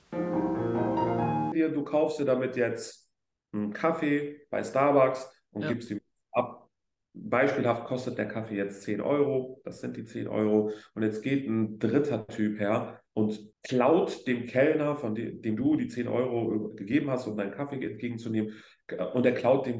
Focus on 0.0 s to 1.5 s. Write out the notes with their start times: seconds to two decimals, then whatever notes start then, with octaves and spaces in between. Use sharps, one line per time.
0.12 G#2 F3
0.33 C2
0.55 A#2 F3
0.75 C2 D#5
0.85 C5
0.97 A#2 F3 A#5
1.07 F5
1.18 D#2 G#5